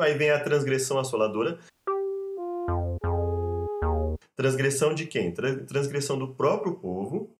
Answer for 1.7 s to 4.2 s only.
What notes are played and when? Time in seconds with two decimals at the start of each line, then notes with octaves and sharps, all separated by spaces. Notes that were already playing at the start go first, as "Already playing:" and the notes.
1.87 G4
2.38 F4
2.68 F2
3.04 F2 G#4
3.82 D#2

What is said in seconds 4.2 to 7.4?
Transgressão de quem? transgressão do próprio povo.